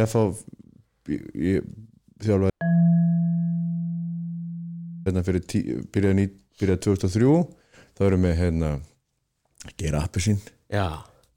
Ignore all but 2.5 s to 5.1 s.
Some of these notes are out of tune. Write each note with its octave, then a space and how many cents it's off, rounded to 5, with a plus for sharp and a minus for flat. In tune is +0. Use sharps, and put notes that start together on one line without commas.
E3 +45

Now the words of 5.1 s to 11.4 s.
hérna fyrir tí, byrjaði, ný, byrjaði 2003 þá erum við hérna gera appi sín já,